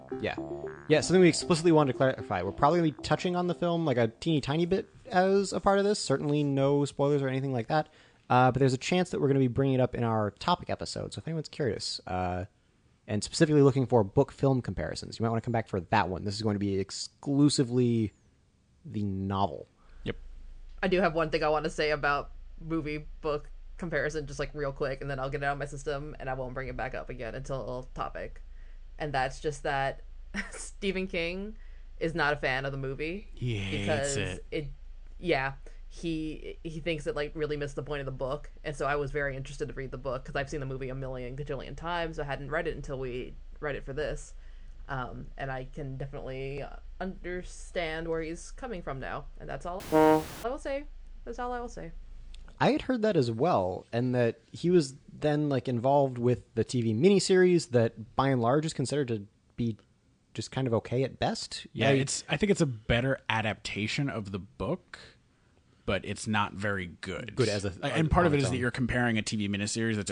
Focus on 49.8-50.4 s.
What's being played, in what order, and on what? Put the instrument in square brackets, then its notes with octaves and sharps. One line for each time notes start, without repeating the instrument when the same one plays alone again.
[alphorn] D#3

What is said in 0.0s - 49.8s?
Yeah. Yeah, something we explicitly wanted to clarify. We're probably going to be touching on the film like a teeny tiny bit as a part of this. Certainly no spoilers or anything like that. Uh, but there's a chance that we're going to be bringing it up in our topic episode. So if anyone's curious, uh, and specifically looking for book film comparisons, you might want to come back for that one. This is going to be exclusively the novel. Yep. I do have one thing I want to say about movie book comparison, just like real quick, and then I'll get it out of my system and I won't bring it back up again until topic. And that's just that Stephen King is not a fan of the movie He hates because it. it yeah he he thinks it like really missed the point of the book and so i was very interested to read the book because i've seen the movie a million gajillion times i hadn't read it until we read it for this um, and i can definitely uh, understand where he's coming from now and that's all